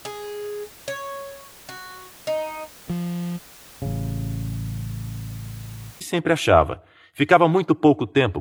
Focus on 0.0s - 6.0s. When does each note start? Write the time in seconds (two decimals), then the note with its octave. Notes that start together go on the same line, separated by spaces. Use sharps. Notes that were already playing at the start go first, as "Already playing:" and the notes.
0.05 G#4
0.88 C#5
1.69 F#4
2.27 D#4
2.90 F3
3.82 A1 C#3